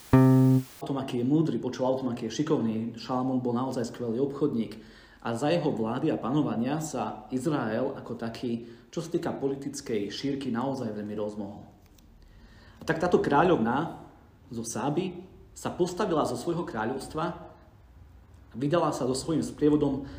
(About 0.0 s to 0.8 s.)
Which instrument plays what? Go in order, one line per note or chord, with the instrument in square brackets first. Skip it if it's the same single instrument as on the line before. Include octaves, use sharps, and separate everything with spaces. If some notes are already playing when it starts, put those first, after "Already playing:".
[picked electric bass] C3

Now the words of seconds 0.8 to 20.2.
tom, aký je múdry, počula o tom, aký je šikovný. Šalamún bol naozaj skvelý obchodník a za jeho vlády a panovania sa Izrael ako taký, čo sa týka politickej šírky, naozaj veľmi rozmohol. A tak táto kráľovna zo Sáby sa postavila zo svojho kráľovstva a vydala sa so svojím sprievodom